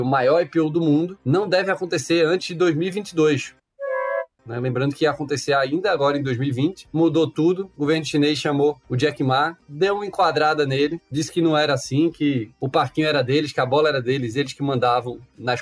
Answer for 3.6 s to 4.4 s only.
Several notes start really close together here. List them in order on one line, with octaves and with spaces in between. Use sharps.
C#5 C5 E5 B5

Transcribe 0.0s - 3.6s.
maior IPO do mundo, não deve acontecer antes de 2022.